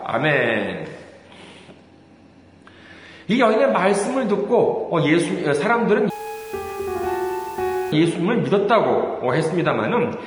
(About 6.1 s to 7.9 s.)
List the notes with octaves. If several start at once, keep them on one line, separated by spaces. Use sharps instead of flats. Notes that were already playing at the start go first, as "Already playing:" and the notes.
Already playing: G#4 A4 G#5
G4
G4
F#4
F4
F#4 A5
A5
F#4 G#5